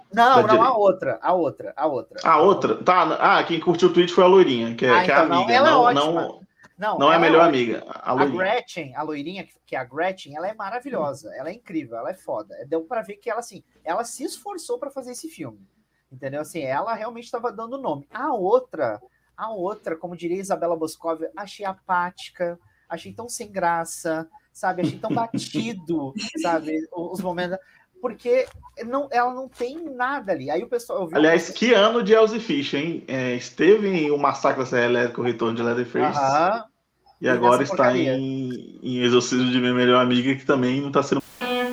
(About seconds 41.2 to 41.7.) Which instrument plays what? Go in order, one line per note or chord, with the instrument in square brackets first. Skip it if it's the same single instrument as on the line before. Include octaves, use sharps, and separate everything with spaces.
[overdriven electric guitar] B3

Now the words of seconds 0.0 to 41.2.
Não, não, direita. a outra, a outra, a outra. A outra? Tá, ah, quem curtiu o tweet foi a loirinha, que, é, ah, que é a então, amiga. Não, ela é não, é ótima. Não, não, não é a melhor é amiga. A, a, Gretchen, a loirinha, que é a Gretchen, ela é maravilhosa, ela é incrível, ela é foda. Deu para ver que ela, assim, ela se esforçou para fazer esse filme. Entendeu? Assim, ela realmente estava dando nome. A outra, a outra, como diria Isabela Boscov, achei apática, achei tão sem graça, sabe? Achei tão batido, sabe? Os momentos. porque não, ela não tem nada ali. Aí o pessoal. Aliás, que ano de Elsie Fish, hein? É, esteve em o Massacre da Serra Elétrica, o Retorno de Leatherface. Aham. E agora está em, em Exorcismo de Minha Melhor Amiga, que também não está sendo